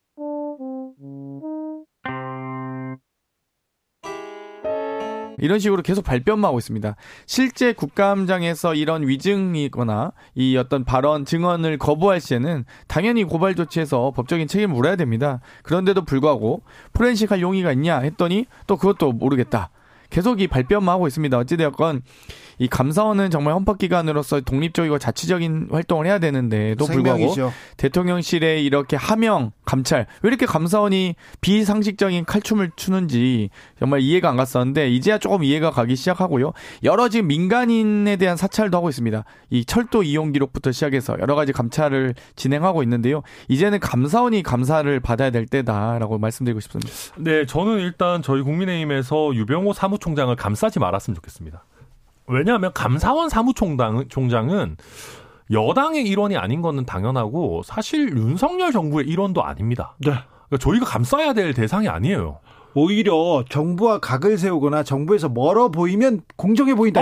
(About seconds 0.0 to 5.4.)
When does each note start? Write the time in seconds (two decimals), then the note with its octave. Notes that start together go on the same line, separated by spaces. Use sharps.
0.19 D4
0.59 C4
1.00 C#3
1.42 D#4
2.06 C3 C4
4.04 G#3 E4 G4 E5
4.64 C#4 A4 D#5
5.00 A3